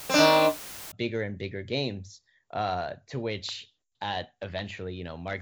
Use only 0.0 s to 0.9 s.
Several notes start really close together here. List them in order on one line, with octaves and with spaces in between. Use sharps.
C4 D4 D#3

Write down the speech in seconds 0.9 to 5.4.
bigger and bigger games. Uh, to which at eventually, you know, Mark